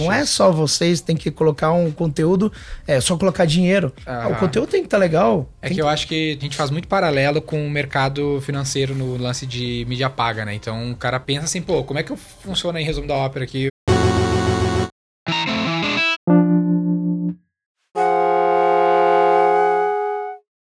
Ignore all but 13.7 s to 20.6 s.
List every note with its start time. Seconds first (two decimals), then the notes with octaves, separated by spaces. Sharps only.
13.88 F2 A2 F#4
15.28 E3 A#5
15.47 A3 C4
15.67 E3
15.82 G#3 D4
15.97 E4
16.27 F3 D4
17.97 F3 G#4 F#5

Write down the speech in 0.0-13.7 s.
Não é só vocês, tem que colocar um conteúdo, é só colocar dinheiro. Ah, o conteúdo tem que estar tá legal. É que, que eu acho que a gente faz muito paralelo com o mercado financeiro no lance de mídia paga, né? Então o cara pensa assim, pô, como é que funciona em resumo da ópera aqui,